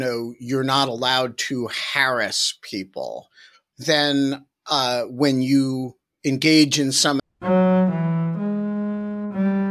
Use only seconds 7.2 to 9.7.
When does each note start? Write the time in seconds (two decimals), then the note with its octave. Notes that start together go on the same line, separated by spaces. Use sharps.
7.42 F#3
7.90 E3
8.38 G#3
9.33 G3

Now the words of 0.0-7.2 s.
know, you're not allowed to harass people, then uh, when you engage in some